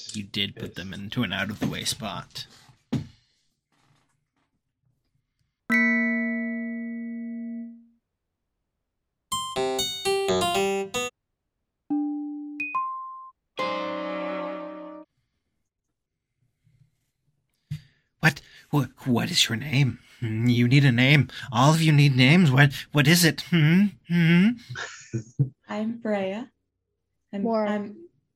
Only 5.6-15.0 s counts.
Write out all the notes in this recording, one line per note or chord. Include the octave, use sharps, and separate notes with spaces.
A#3 B6 C#7
C6
C3
F#5
G4
F#2
F4
G3
B3
D4
D#7
C6
F#3 C#4 D#4 C5 D5 G#5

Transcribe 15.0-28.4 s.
What what what is your name? Hmm, You need a name. All of you need names. What what is it? Hmm? Hmm? I'm Brea. I'm, More. I'm